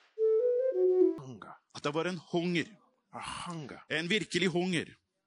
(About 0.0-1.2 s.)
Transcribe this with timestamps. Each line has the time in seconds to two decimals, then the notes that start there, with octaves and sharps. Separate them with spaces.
0.19 A4
0.40 B4
0.60 C5
0.73 F#4
0.88 F#4
1.01 E4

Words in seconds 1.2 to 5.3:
at det var en hunger. En virkelig hunger.